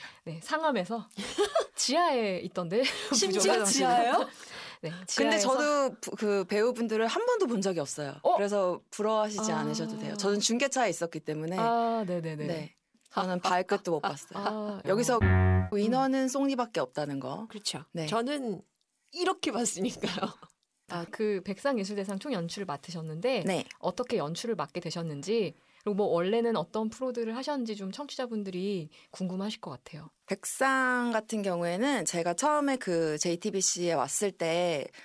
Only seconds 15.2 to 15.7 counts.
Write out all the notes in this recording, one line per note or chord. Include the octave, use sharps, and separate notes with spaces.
F#2